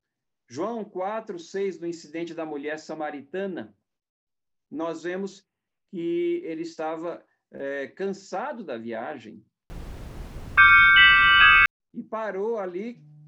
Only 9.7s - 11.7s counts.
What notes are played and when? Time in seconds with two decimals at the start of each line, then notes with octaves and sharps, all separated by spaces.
10.57 D6 F6 G6 C#7 D#7
10.96 B6 E7 F#7
11.40 D#6 G6 G#6 C#7 D#7 E7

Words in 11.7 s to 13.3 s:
e parou ali